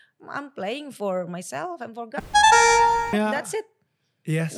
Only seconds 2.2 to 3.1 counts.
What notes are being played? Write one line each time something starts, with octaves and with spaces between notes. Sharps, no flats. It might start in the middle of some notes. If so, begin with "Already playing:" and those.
G#5
A5
A#4